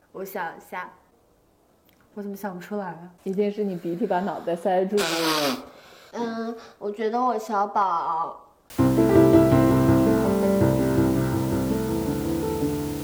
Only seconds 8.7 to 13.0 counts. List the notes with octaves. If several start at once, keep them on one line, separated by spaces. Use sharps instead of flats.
C2 C4
A3 E4
G4
C2 E4
C2 E4
C2 C4
C2
C2
A3
G3
G3
C2
C3
C2
C3
C2
C2
A3
E2
D3
E2
E2 A4
D3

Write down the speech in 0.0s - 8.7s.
我想一下，我怎么想不出来啊？一定是你鼻涕把脑袋塞住。嗯，我觉得我小宝，